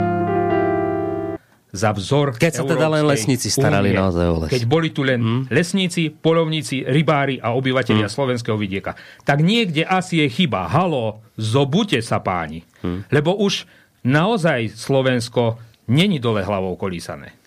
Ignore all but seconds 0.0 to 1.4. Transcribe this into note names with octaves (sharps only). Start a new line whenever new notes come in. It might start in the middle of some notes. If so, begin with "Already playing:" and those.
Already playing: G#2 F3 F4
F4
G4
F4
E4 G4